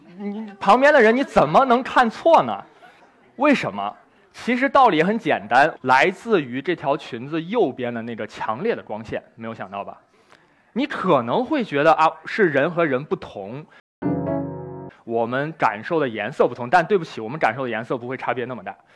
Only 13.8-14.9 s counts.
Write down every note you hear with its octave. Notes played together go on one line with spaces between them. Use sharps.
F#2 C#3 E3 D4
C#4 E4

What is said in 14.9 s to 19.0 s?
我们感受的颜色不同。但对不起，我们感受的颜色不会差别那么大。